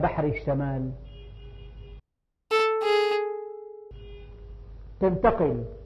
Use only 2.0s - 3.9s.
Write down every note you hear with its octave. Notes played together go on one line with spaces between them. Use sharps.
A4
G#4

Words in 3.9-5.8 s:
تنتقل